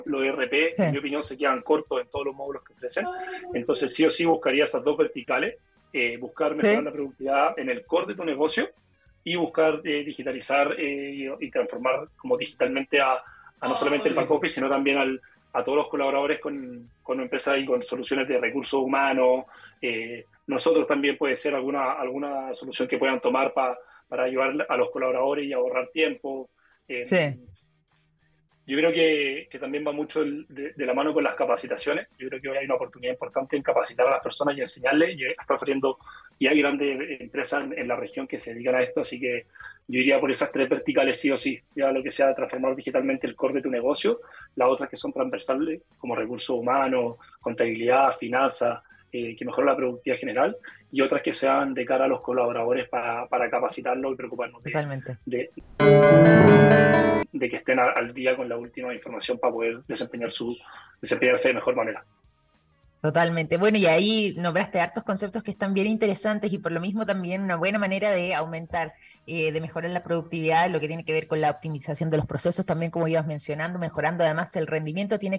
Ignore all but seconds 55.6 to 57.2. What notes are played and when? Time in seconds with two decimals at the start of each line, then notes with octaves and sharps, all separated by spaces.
55.79 D3 G#3
56.03 D3
56.10 E3
56.25 A3
56.34 A2
56.40 G#2
56.47 D3
56.71 A3
56.93 E4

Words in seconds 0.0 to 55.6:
Los ERP, en mi opinión, se quedan cortos en todos los módulos que ofrecen. Entonces, sí o sí buscaría esas dos verticales eh, buscar mejorar la productividad en el core de tu negocio y buscar eh, digitalizar eh, y, transformar como digitalmente a, no solamente el back office, sino también al, a todos los colaboradores con, con empresas y con soluciones de recursos humanos. nosotros también puede ser alguna, alguna solución que puedan tomar para ayudar a los colaboradores y ahorrar tiempo. sí. Yo creo que, que también va mucho de, la mano con las capacitaciones. Yo creo que hoy hay una oportunidad importante en capacitar a las personas y enseñarles. Y están saliendo, y hay grandes empresas en, la región que se dedican a esto, así que yo iría por esas tres verticales sí o sí. Ya lo que sea transformar digitalmente el core de tu negocio, las otras que son transversales, como recursos humanos, contabilidad, finanzas, eh, que mejoran la productividad general y otras que sean de cara a los colaboradores para, para capacitarlos y preocuparnos de,